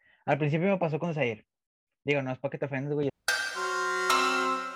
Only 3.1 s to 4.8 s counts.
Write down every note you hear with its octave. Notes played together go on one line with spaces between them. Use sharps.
G6
F#3 C5 F6
C4 E6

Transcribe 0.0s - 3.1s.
al principio me pasó con Zair, Digo, no es para que te ofendas, güey.